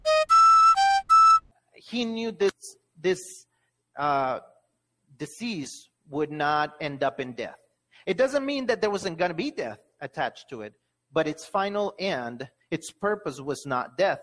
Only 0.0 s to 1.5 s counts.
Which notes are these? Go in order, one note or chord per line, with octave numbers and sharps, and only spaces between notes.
D#5
E6
G5
E6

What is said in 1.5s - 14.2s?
he knew this, this uh, disease would not end up in death. It doesn't mean that there wasn't going to be death attached to it, but its final end, its purpose was not death.